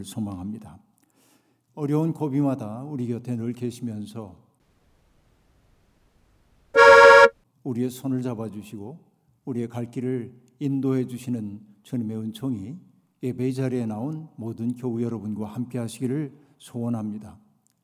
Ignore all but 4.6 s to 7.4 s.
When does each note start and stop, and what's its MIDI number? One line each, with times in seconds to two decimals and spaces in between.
6.76 7.25 70
6.76 7.25 73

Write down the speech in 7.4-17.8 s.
우리의 손을 잡아주시고 우리의 갈 길을 인도해 주시는 주님의 은총이 예배 자리에 나온 모든 교우 여러분과 함께 하시기를 소원합니다.